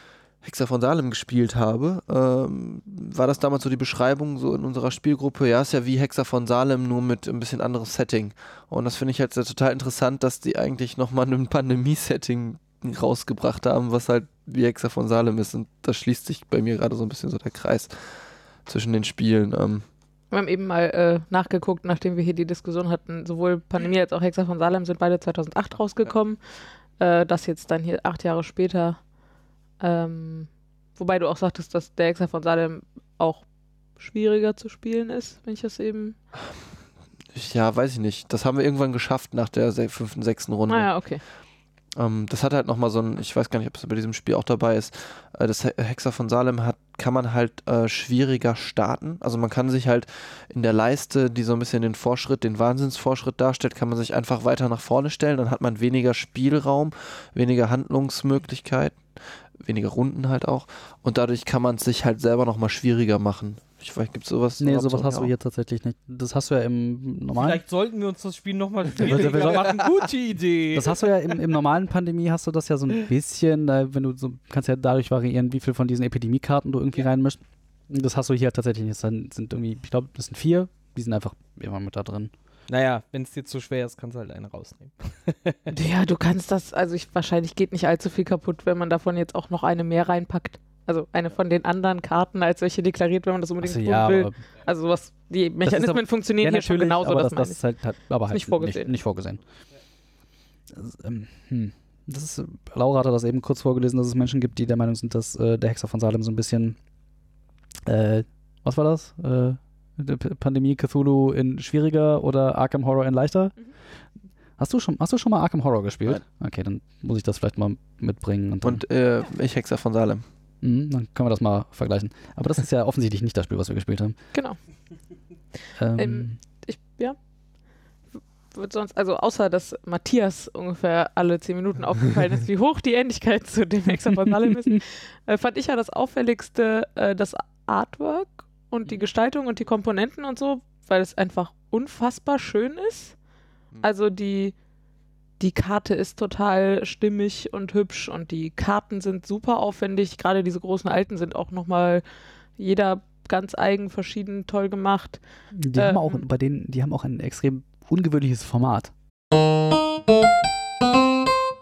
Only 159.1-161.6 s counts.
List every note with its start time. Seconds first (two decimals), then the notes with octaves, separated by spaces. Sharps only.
159.32 D#3
159.71 D#4
160.08 A3
160.22 F5
160.44 G5
160.81 B3
160.94 C4
161.27 C5